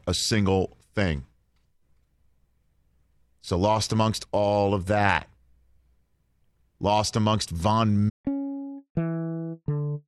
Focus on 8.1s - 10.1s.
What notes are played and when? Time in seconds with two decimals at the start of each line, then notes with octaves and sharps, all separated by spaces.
8.27 C#4
8.97 E3
9.68 D3